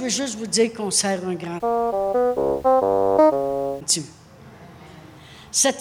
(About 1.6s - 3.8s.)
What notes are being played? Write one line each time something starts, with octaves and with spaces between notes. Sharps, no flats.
A#3
G3
B3
C#2
C4
G2
D#4
C#3